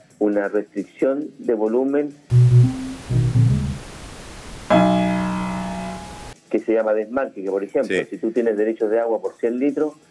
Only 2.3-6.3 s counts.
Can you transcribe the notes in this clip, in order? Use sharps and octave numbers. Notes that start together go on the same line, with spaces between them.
B2
B2
C4
A1 B2 D#3
A#2 D3 F3 C4
D#1 C#3 G#3
B1 G#5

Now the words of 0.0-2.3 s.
una restricción de volumen